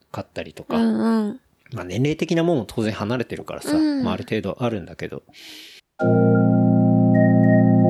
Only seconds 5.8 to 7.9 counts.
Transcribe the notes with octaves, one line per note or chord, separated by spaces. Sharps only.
A#2 F3 G#3 C4 A#4
D#5
D#5